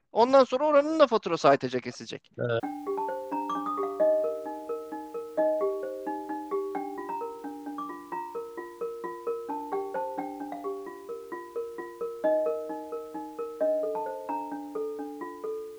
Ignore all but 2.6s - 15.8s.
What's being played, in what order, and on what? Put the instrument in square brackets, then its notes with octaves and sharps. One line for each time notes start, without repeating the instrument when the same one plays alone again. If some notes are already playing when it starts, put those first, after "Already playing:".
[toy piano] D4 G5
G4
A5
C5
D4 A#5
D6
D4
D#6
G4
F5
D#4 D#5
A#4
D#4
A#4
D#4
A#4
D#4 D#5
G4
C5
D#4
D#4
G4
D4 G5
F4
A#5
A#4
D4
D4
D6
F4
F4 A#5
A#4
F4
A#4
F4
A#4
D4 A5
G4 G5
C5 A5
D4 G5
D4
F5
G4
F4
A#4
F4
A#4
F4
A#4
D#4 D#5
A#4
D#4
A#4
D#4
A#4
D4 D#5
A4
A5
C5
D4 A#5
D4
A4
D4
F4
A4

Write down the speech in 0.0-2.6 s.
Ondan sonra oranın da faturası Aytaç'a kesecek. Ee,